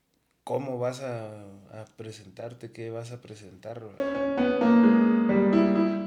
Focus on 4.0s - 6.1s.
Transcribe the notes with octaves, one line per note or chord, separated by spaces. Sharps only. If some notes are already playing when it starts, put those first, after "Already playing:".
Already playing: C#4
C#4
B3
A#3
G#3
G3
E4
E4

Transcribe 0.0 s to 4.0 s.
cómo vas a, presentarte, qué vas a presentar